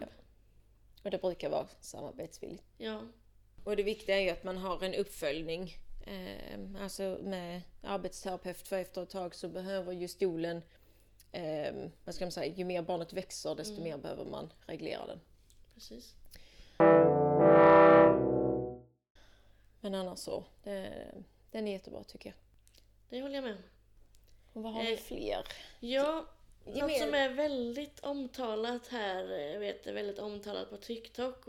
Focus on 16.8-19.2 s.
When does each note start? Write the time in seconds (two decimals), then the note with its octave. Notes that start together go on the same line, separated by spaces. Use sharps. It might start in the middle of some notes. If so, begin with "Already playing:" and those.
Already playing: E3 G3
16.89 F2 D3
17.39 E3 G3
17.88 C2 B2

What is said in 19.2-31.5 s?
Men annars så, det, den är jättebra tycker jag. Det håller jag med om. Och vad har vi Eh, fler? Ja, något som är väldigt omtalat här, eh, jag vet det är väldigt omtalat på TikTok